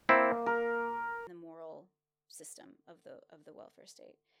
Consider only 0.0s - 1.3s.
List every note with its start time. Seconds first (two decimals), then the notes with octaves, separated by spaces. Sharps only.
0.09 A#3 C4 E4
0.46 A#4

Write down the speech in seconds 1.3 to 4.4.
the moral system of the of the welfare state.